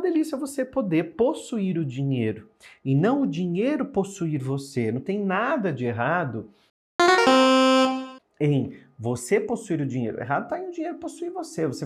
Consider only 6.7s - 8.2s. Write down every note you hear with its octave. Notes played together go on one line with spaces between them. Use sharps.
F4
F#4
A#4
C4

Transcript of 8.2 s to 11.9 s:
em você possuir o dinheiro. Errado está em o dinheiro possuir você, você